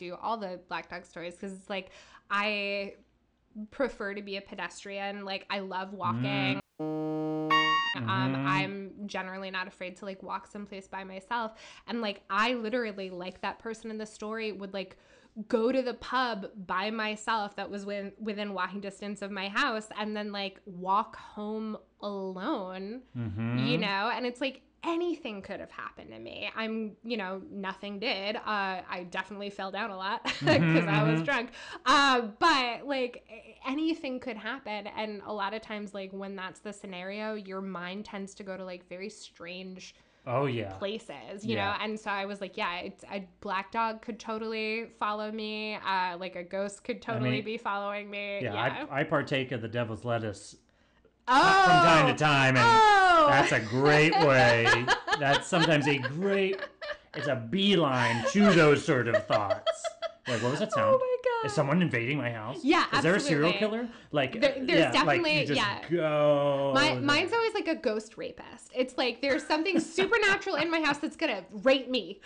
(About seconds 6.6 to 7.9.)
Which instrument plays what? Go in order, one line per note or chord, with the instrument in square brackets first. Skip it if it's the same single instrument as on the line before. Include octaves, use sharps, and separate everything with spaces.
[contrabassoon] D#3
[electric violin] A#5 [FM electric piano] C#6